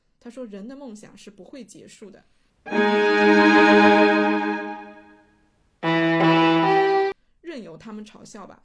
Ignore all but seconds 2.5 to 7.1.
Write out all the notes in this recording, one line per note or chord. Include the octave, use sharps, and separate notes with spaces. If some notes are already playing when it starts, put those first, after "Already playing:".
G#3 D#4 G#5
E3
E3
G4